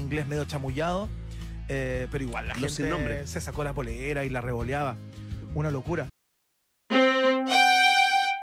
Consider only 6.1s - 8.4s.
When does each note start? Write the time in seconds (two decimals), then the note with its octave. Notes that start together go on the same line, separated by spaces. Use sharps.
6.92 C4
7.48 F#5 G5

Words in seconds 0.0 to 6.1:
inglés medio chamullado. eh, pero igual, la Los gente sin nombre. se sacó la polera y la revoleaba. Una locura.